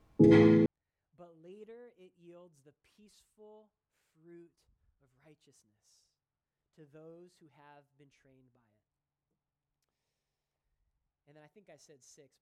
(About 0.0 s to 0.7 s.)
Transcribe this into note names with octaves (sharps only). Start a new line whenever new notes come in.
A2 E3 B3 E4 G#4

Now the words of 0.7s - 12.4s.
but later it yields the peaceful fruit of righteousness to those who have been trained by it. And then I think I said six,